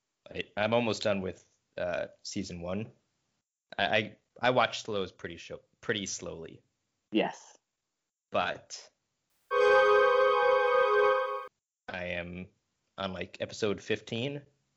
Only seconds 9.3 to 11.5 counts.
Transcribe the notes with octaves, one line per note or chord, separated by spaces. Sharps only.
G#4 B4 C5 C#6 D#6 G6